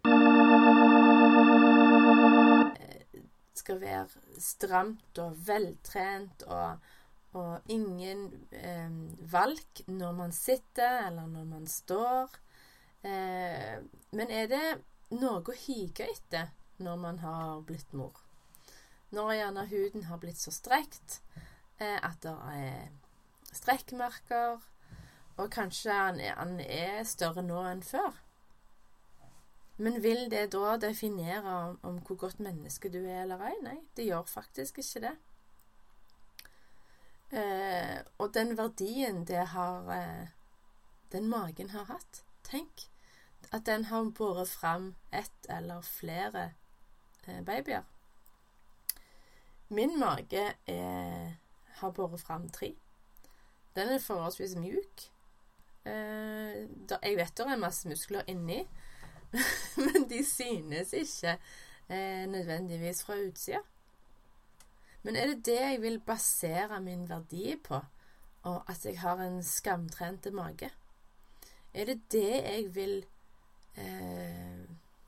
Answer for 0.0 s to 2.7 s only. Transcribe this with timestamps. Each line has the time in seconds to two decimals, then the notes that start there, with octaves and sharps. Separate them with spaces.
0.05 A#3 D4 A5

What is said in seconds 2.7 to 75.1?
skal være stramt og veltrent og, og ingen eh, valk når man sitter eller når man står. Eh, men er det noe å hige etter når man har blitt mor? Når gjerne huden har blitt så strekt Eh, at det er strekkmerker, og kanskje han er, større nå enn før. Men vil det da definere om, om, hvor godt menneske du er eller ei? Nei, det gjør faktisk ikke det. Eh, og den verdien det har eh, den magen har hatt Tenk at den har båret fram ett eller flere eh, babyer. Min mage er har båret fram tre. Den er forholdsvis mjuk. Eh, jeg vet det er masse muskler inni, men de synes ikke eh, nødvendigvis fra utsida. Men er det det jeg vil basere min verdi på, og at jeg har en skamtrente mage? Er det det jeg vil eh,